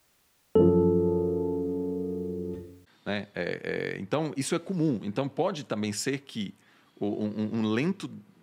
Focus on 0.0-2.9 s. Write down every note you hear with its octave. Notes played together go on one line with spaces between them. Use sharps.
F#2 F3 A4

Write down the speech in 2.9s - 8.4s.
Né? É, é, então, isso é comum. Então, pode também ser que um, um lento,